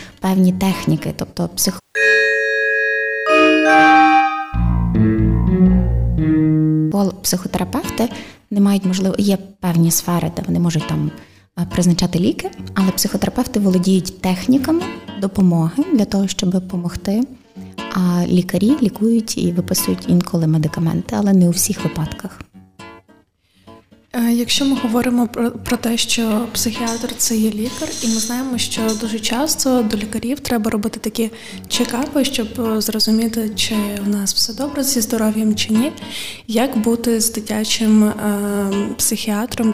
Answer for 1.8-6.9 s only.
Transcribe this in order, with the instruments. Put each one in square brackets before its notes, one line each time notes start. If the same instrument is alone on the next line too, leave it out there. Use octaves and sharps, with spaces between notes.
[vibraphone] A4 C#5 [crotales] G#6 A#6 D#7
[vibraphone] D#4 F#4 A4 [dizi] D#5 [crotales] D#6 D#7
[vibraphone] D#4 C#6 E6 [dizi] G5 [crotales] G6 D7
[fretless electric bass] A#1
A2
A#1
F#3
A#1
D#3